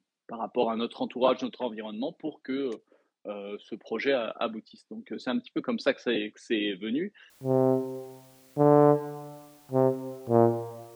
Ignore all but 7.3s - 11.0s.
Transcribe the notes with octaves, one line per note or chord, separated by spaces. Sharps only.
C3
D3
C3
A#2